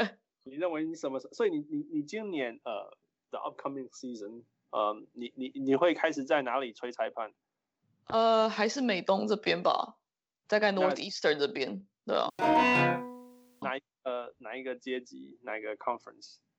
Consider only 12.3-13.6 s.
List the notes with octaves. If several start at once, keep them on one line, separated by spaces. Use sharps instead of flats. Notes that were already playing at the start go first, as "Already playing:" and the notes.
F#3 A#3 D#4
F#2 B3
C#3 F3 G#3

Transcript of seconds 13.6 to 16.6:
哪一呃哪一个阶级？哪一个 conference？